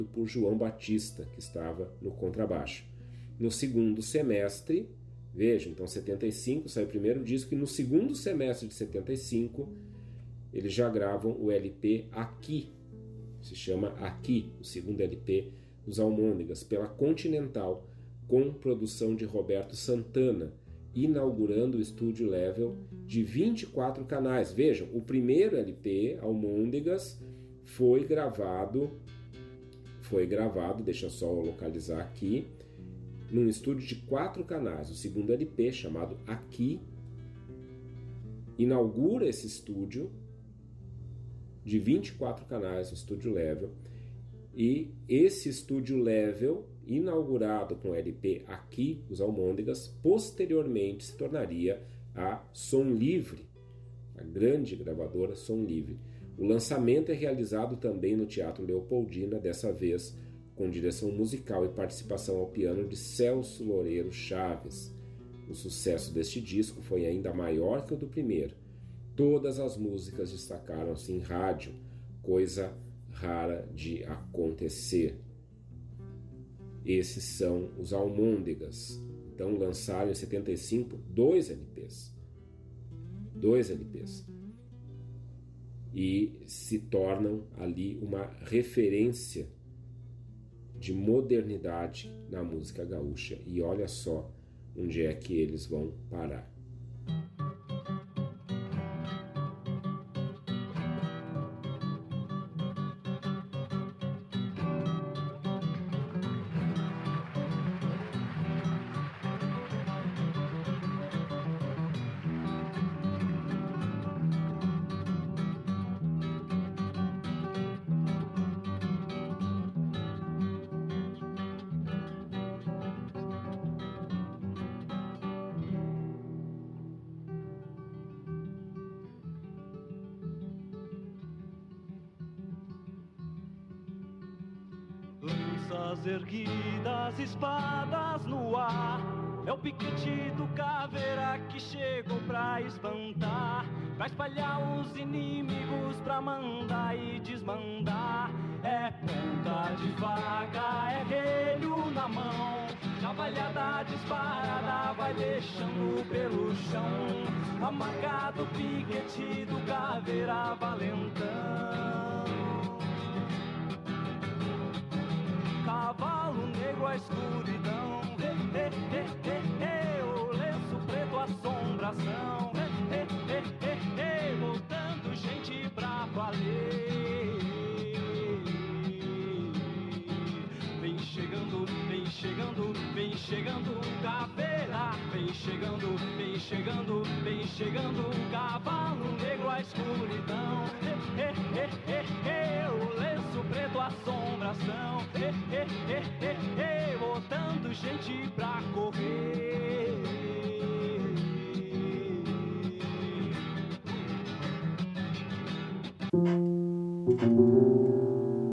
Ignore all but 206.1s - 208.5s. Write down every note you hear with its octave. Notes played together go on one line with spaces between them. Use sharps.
F3
B2
A#2
B2
C3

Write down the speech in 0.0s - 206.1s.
por João Batista, que estava no contrabaixo. No segundo semestre, veja, então 75 sai o primeiro disco e no segundo semestre de 75 eles já gravam o LP Aqui, se chama Aqui, o segundo LP dos Almôndegas, pela Continental, com produção de Roberto Santana, inaugurando o estúdio level de 24 canais. Vejam, o primeiro LP, Almôndegas, foi gravado, foi gravado, deixa eu só localizar aqui, num estúdio de quatro canais. O segundo LP, chamado Aqui, inaugura esse estúdio de 24 canais, um estúdio level, e esse estúdio level, inaugurado com o LP Aqui, os Almôndegas, posteriormente se tornaria a Som Livre, a grande gravadora Som Livre. O lançamento é realizado também no Teatro Leopoldina, dessa vez com direção musical e participação ao piano de Celso Loureiro Chaves. O sucesso deste disco foi ainda maior que o do primeiro. Todas as músicas destacaram-se em rádio, coisa rara de acontecer. Esses são os Almôndegas. Então lançaram em 75 dois LPs. Dois LPs. E se tornam ali uma referência de modernidade na música gaúcha. E olha só onde é que eles vão parar. Lanças erguidas, espadas no ar. É o piquete do caveira que chegou pra espantar, pra espalhar os inimigos, pra mandar e desmandar. É ponta de vaga, é relho na mão. Cavalhada disparada vai deixando pelo chão. Amargado piquete do caveira valentão. Cavalo negro a escuridão, he, he, he, he, o lenço preto a assombração, he, voltando gente pra valer. Vem chegando, vem chegando, vem chegando, caveira, vem chegando, vem chegando, vem chegando, cavalo negro a escuridão, he, he, o lenço preto assombração, he, botando gente pra correr.